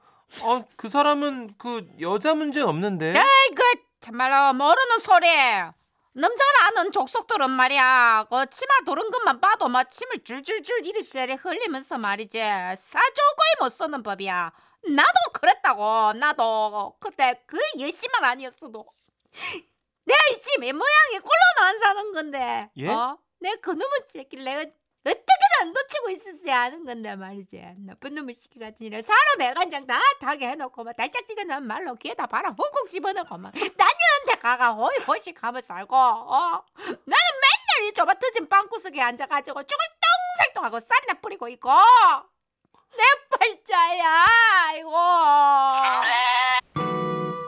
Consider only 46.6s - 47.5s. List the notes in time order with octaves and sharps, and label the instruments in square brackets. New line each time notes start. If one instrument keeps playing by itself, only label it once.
[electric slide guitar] D#3 F#4 [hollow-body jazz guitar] F3 F#3 A3 [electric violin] B4 [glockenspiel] D6